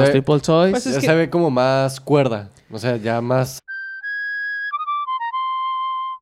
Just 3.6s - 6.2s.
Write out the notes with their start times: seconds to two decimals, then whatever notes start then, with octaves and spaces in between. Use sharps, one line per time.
3.68 G6
4.02 G#6
4.72 D6
4.78 D#6
4.86 D6
5.06 C6
5.19 A#5
5.32 C6